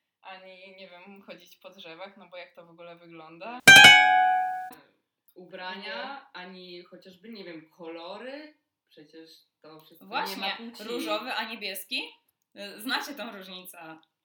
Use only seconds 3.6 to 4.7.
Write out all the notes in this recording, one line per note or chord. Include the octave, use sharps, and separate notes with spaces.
G5
G#5
F#5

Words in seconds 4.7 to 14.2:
E, Ubrania, ani chociażby, nie wiem, kolory. Przecież to wszystko nie ma Właśnie, płci. różowy, a niebieski? Znacie tą różnicę.